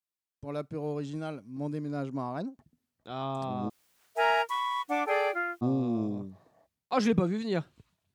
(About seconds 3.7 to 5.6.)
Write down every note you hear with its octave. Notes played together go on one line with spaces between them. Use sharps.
A#4 E5 G#5 A#5
B5 C#6
D4 F#5 D6
G#4 A4 D5 G5
F4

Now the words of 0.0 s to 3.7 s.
pour l'apéro original, mon déménagement à Rennes. Ah.